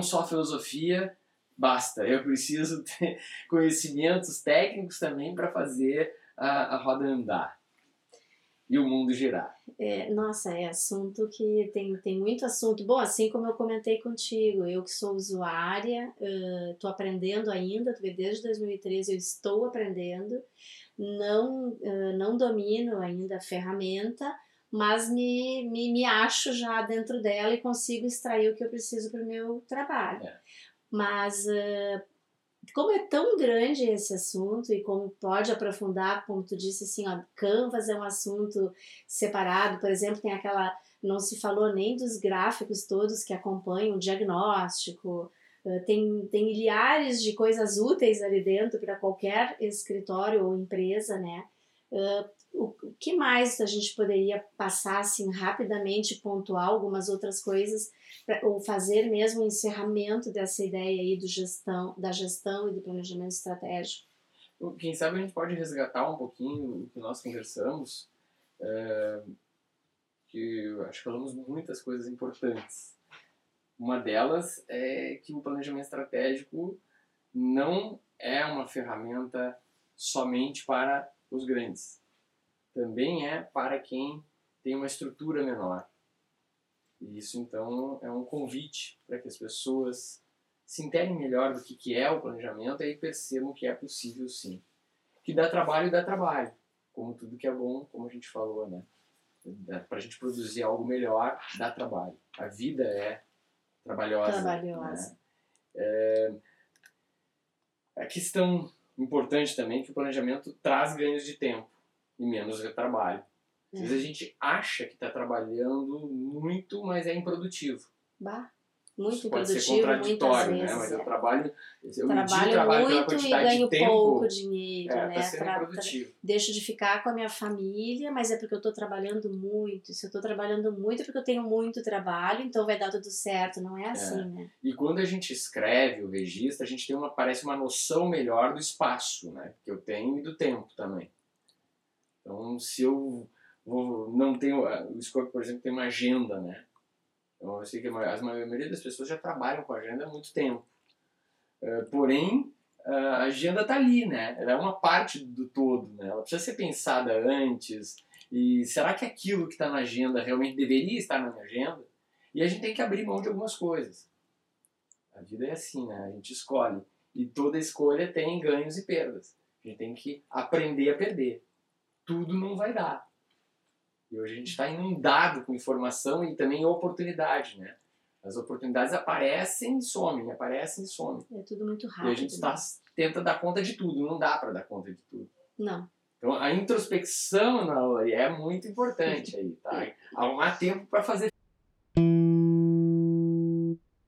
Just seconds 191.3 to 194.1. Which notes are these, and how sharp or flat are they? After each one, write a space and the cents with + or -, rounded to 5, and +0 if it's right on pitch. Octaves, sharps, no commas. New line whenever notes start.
E3 +20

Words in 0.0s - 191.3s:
só filosofia basta. Eu preciso ter conhecimentos técnicos também para fazer a, a roda andar e o mundo girar. É, nossa, é assunto que tem, tem muito assunto. Bom, assim como eu comentei contigo, eu que sou usuária, estou aprendendo ainda, desde 2013 eu estou aprendendo, não, ah, não domino ainda a ferramenta, mas me, me, me acho já dentro dela e consigo extrair o que eu preciso para o meu trabalho. É. Mas ah, como é tão grande esse assunto e como pode aprofundar, como tu disse assim, ó, Canvas é um assunto separado, por exemplo, tem aquela, não se falou nem dos gráficos todos que acompanham o diagnóstico, eh, tem, tem milhares de coisas úteis ali dentro para qualquer escritório ou empresa, né? O que mais a gente poderia passar assim rapidamente, pontuar algumas outras coisas, pra, ou fazer mesmo o encerramento dessa ideia aí do gestão, da gestão e do planejamento estratégico? Quem sabe a gente pode resgatar um pouquinho o que nós conversamos, é, que acho que falamos muitas coisas importantes. Uma delas é que o planejamento estratégico não é uma ferramenta somente para os grandes. Também é para quem tem uma estrutura menor. E isso, então, é um convite para que as pessoas se integrem melhor do que, que é o planejamento e percebam que é possível sim. Que dá trabalho, dá trabalho. Como tudo que é bom, como a gente falou, né? Para a gente produzir algo melhor, dá trabalho. A vida é trabalhosa. Trabalhosa. Né? É... A questão importante também é que o planejamento traz ganhos de tempo e menos trabalho. Às vezes a gente acha que está trabalhando muito, mas é improdutivo. Bah. Muito Isso pode improdutivo, ser contraditório, né? vezes. Mas eu é. trabalho, eu Trabalho trabalho muito e ganho de tempo. pouco dinheiro, é, né? tá sendo Pra- pra- improdutivo. deixo de ficar com a minha família, mas é porque eu tô trabalhando muito. Se eu tô trabalhando muito é porque eu tenho muito trabalho, então vai dar tudo certo. Não é assim, né? E quando a gente escreve o registro, a gente tem uma, parece uma noção melhor do espaço, né? Que eu tenho e do tempo também. Então, se eu vou, não tenho... O Scope, por exemplo, tem uma agenda, né? Então, eu sei que a ma- a maioria das pessoas já trabalham com agenda há muito tempo. Eh, porém, a agenda está ali, né? Ela é uma parte do todo, né? Ela precisa ser pensada antes. E será que aquilo que está na agenda realmente deveria estar na minha agenda? E a gente tem que abrir mão de algumas coisas. A vida é assim, né? A gente escolhe. E toda escolha tem ganhos e perdas. A gente tem que aprender a perder. Tudo não vai dar. E hoje a gente está inundado com informação e também oportunidade, né? As oportunidades aparecem e somem, aparecem e somem. É tudo muito E a rápido. gente né? tá, tenta dar conta de tudo, não dá para dar conta de tudo. Não. Então a introspecção na Lori, é muito importante aí, tá? Arrumar tempo para fazer